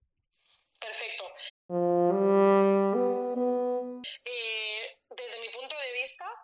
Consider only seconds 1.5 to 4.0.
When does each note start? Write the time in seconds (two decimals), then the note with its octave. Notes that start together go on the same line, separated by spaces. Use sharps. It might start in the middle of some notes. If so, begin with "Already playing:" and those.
1.70 F3
2.12 G3
2.95 B3
3.36 B3